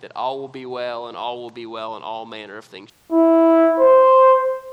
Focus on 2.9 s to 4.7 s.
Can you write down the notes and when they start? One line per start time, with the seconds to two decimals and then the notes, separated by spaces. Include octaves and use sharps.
3.12 E4
3.79 C5